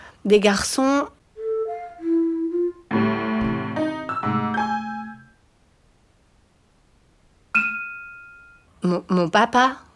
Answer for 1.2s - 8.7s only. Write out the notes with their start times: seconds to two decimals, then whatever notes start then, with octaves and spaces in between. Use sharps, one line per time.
1.37 A4
1.67 F5
1.99 E4
2.51 F4
2.91 D2 A2 G3
3.41 E2 C3
3.76 D#4
4.09 E6
4.23 G#2 C3 A3
4.54 G#5 G6
7.55 F6 D#7 E7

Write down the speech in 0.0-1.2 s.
des garçons,